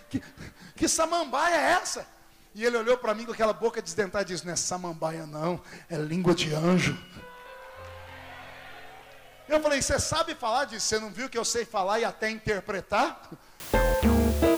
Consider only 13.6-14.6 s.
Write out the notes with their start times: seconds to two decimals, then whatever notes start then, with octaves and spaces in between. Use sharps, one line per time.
13.74 E1 C5 A5
14.02 D2 G#2 A#3
14.42 E4 A#4 D#5